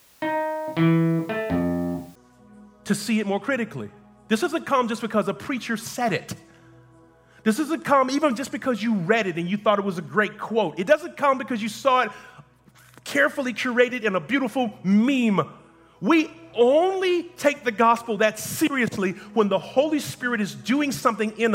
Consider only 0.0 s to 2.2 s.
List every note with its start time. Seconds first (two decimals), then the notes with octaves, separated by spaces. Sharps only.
0.22 D#4
0.77 E3
1.29 A3
1.50 F2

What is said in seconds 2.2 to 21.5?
To see it more critically. This doesn't come just because a preacher said it. This doesn't come even just because you read it and you thought it was a great quote. It doesn't come because you saw it carefully curated in a beautiful meme. We only take the gospel that seriously when the Holy Spirit is doing something in